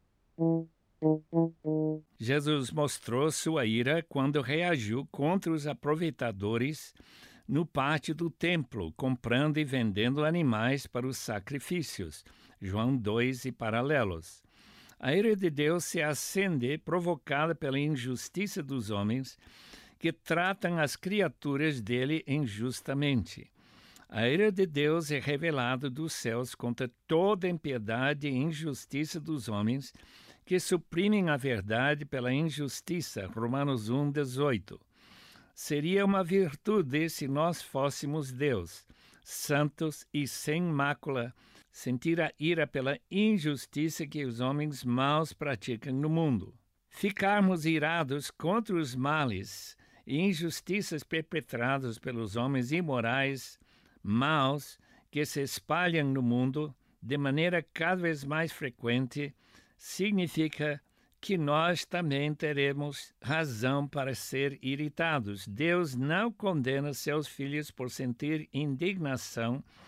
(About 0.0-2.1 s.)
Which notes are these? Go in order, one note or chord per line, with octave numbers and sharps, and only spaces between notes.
E3
D#3
E3
D#3